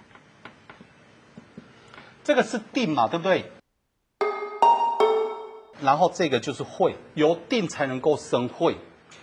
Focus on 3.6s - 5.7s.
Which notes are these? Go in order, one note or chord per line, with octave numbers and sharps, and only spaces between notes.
G#4
A#5
A4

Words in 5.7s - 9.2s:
然后这个就是慧，由定才能够生慧。